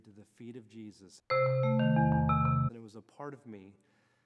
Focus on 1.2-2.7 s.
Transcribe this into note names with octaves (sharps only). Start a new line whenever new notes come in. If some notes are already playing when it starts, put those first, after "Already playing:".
C3 C5
C3
A3
D#3
E2
E2
C3
C3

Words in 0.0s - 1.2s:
to the feet of Jesus.